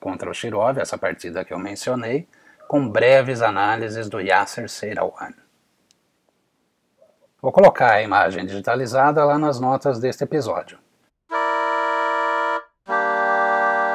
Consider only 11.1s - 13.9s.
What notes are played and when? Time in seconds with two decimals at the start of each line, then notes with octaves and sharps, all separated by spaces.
11.31 E4 A#4 D5
12.88 G3 A#3 D4 G4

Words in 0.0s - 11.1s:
contra o Shirov, essa partida que eu mencionei, com breves análises do Yasser Seirawan. Vou colocar a imagem digitalizada lá nas notas deste episódio,